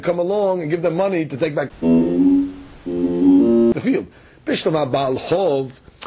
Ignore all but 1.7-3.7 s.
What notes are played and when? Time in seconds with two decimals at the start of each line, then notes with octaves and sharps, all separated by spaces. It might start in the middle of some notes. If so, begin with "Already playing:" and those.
1.82 E2
1.99 F2
2.17 F#2
2.86 F2
3.03 F2
3.21 F#2
3.39 A#2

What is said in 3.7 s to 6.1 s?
the field. Bishlama Baal Chov,